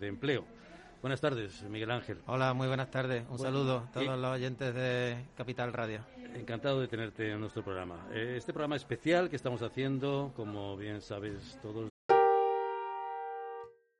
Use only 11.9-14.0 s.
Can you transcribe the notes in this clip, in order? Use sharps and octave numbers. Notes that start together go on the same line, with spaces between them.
G4 A#4